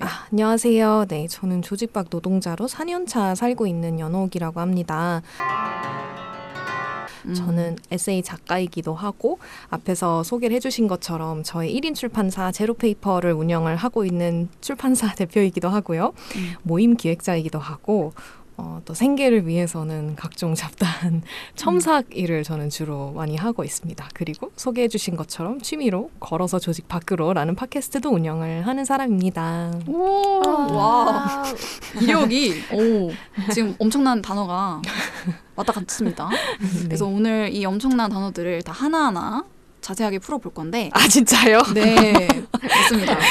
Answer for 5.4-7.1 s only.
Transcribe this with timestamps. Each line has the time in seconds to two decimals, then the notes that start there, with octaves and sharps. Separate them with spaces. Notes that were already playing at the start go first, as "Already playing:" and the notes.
Already playing: C#3 F4 G4
5.49 A3
5.65 F#3
5.83 C#3
5.99 C#3
6.16 A3
6.33 F#3
6.50 C#3
6.55 F#4
6.67 C#3 F4 G4
6.84 A3